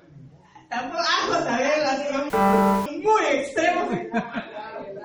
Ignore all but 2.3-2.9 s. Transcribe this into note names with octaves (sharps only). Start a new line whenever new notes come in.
G3 A3
G3 A3